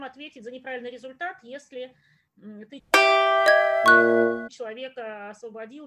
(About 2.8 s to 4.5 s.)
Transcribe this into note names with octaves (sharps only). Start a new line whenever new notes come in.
G4 E5
D#5 G#6
A#2 C#6 F#6